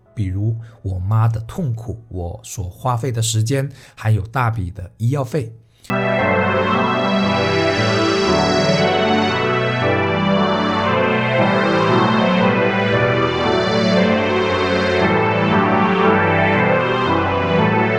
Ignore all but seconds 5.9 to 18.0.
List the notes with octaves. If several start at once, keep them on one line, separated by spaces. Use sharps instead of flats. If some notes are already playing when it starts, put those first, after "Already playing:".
Already playing: B2 G3 E5
G2 F#3 A3 C5
B2 G3 E5
G2 E3 G3
A2 G3 E5
E2 D3 F#3
G2 F#3 A3 F#5
B2 A3 E5
G2 E3 G3 D5
G2 F#3 A3
B2 A3 C5
A2 E3 G3
B2 F#3 A3
A2 G3 B4
E2 B2 G3 D5
A2 F#3 A3
G2 F#3 A3 C5
F#2 F#3 A3
A2 E3 G3 A4
G2 F#3 A3 G4
G2 E3 G3 A4
B2 G3 C5
F#2 E3 G3 B4
A2 F#3 A3 A4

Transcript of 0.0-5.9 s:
比如我妈的痛苦，我所花费的时间，还有大笔的医药费；